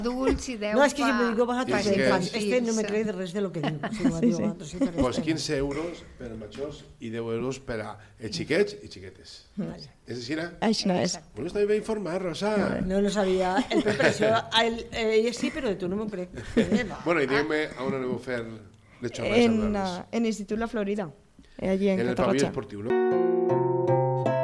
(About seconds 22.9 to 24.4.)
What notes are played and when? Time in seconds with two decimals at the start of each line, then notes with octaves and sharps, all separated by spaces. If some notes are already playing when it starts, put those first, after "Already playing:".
Already playing: A#3 F#4 F#5
23.11 F3
23.49 C3
23.87 C3
24.26 C3 E4 E5